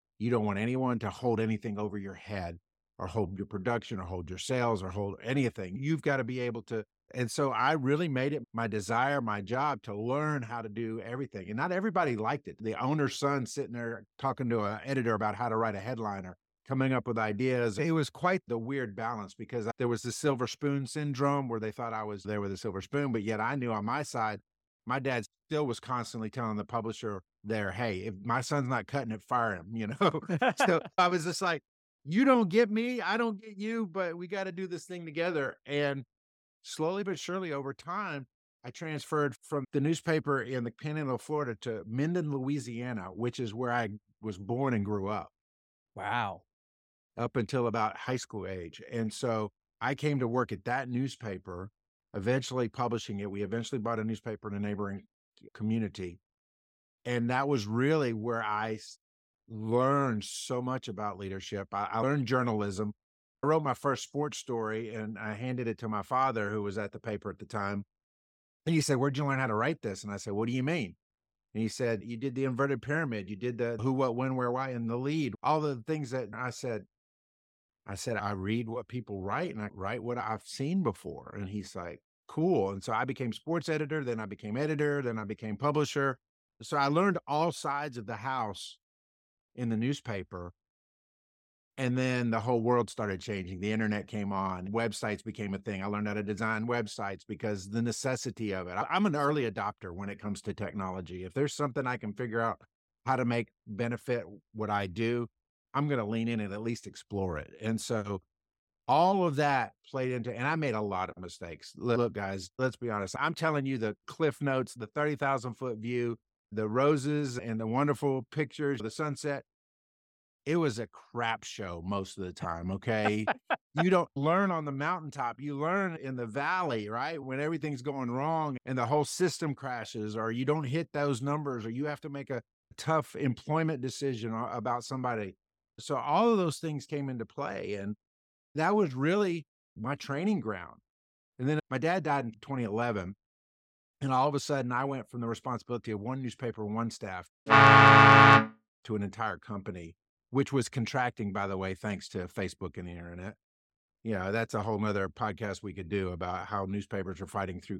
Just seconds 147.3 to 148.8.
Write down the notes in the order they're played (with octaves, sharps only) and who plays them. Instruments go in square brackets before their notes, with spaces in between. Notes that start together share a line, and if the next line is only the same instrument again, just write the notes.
[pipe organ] A2 C#3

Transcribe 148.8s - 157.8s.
to an entire company which was contracting, by the way, thanks to Facebook and the internet. Yeah, that's a whole nother podcast we could do about how newspapers are fighting through